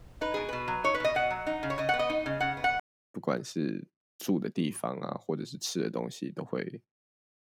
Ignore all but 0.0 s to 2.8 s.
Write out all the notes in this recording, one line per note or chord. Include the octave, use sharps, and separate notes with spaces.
D#4 B4
B2 G#4
B2 B4
F#3
D#4 C#5
B4
B2 D#5
B2 F#5
F#3
D#4
C#3
C#5
C#3 D#5
F#5
B3
D#5
D#4
C#3
C#3 F#5
B3
F#5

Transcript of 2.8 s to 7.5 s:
不管是住的地方啊，或者是吃的东西，都会